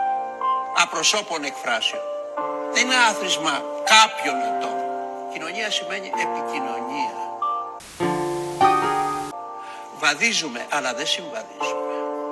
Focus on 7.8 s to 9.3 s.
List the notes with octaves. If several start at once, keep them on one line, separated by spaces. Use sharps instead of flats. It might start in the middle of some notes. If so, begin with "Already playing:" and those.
D3 F3
D4 F#4 G4 G5 D#6
G#4 A#4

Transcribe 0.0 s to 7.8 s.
απροσώπων εκφράσεων. Δεν είναι άθροισμα κάποιων ατόμων. Κοινωνία σημαίνει επικοινωνία.